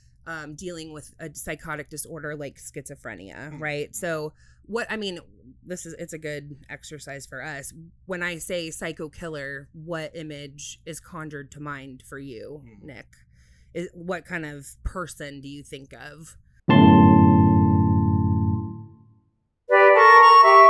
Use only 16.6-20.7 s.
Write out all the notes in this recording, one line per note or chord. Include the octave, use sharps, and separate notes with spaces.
G1 F#2 A2 A5 C6
G4 B4 D5
A4 A#4 A5 C#6
A#5 C#6
G4 E5 C#6